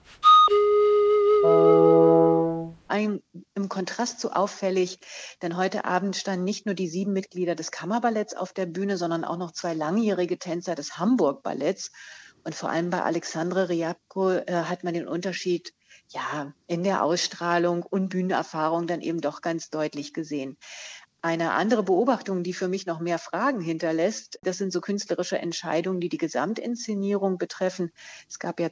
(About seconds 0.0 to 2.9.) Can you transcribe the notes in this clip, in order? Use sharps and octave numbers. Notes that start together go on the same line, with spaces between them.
D#6
G#4
E3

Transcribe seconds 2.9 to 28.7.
allem im Kontrast so auffällig, denn heute Abend standen nicht nur die sieben Mitglieder des Kammerballetts auf der Bühne, sondern auch noch zwei langjährige Tänzer des Hamburg Balletts Und vor allem bei Alexandre Riabko äh, hat man den Unterschied ja, in der Ausstrahlung und Bühnenerfahrung dann eben doch ganz deutlich gesehen. Eine andere Beobachtung, die für mich noch mehr Fragen hinterlässt, das sind so künstlerische Entscheidungen, die die Gesamtinszenierung betreffen. Es gab ja